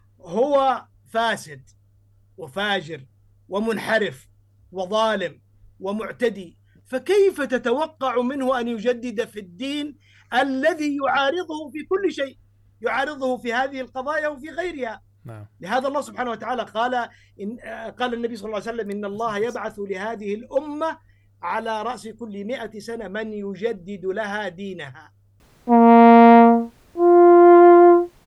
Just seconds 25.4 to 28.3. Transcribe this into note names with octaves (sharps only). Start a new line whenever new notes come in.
A#3
F4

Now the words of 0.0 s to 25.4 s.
هو فاسد وفاجر ومنحرف وظالم ومعتدي فكيف تتوقع منه أن يجدد في الدين الذي يعارضه في كل شيء؟ يعارضه في هذه القضايا وفي غيرها. نعم. لهذا الله سبحانه وتعالى قال إن قال النبي صلى الله عليه وسلم إن الله يبعث لهذه الأمة على رأس كل مئة سنة من يجدد لها دينها.